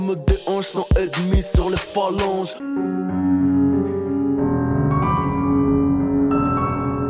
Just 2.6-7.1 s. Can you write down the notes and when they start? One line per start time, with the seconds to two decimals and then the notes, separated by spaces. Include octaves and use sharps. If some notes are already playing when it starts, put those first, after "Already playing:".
Already playing: C#4
2.76 F#3
3.09 F#2
3.41 C#3
3.73 G3
4.06 C#3
4.38 E1
4.71 D2
4.91 C#6
5.02 F#1 B5 D6
5.34 C#3
5.67 F#1
6.00 F#2
6.31 E1 E6
6.57 C#6 E6
6.64 C#3